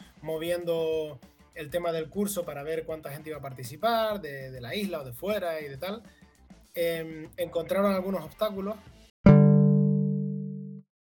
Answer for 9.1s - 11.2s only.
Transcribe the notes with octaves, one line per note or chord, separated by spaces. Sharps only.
D3 G3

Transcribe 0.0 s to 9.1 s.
moviendo el tema del curso para ver cuánta gente iba a participar, de, de la isla o de fuera y de tal, em, encontraron algunos obstáculos